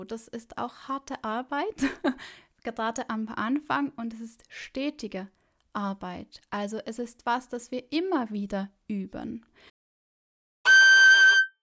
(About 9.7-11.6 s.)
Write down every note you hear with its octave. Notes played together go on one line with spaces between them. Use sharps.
G6